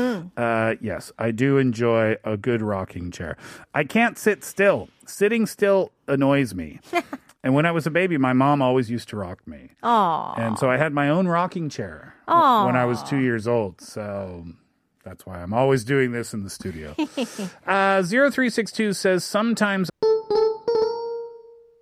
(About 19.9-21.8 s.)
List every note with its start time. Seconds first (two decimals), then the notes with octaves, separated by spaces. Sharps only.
20.03 A4
20.30 G#4
20.35 A4
20.68 A#4
20.75 A4
20.82 A#4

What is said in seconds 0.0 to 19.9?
Uh, yes, I do enjoy a good rocking chair. I can't sit still. Sitting still annoys me. and when I was a baby, my mom always used to rock me. Oh, And so I had my own rocking chair when I was two years old. So that's why I'm always doing this in the studio. uh, 0362 says, Sometimes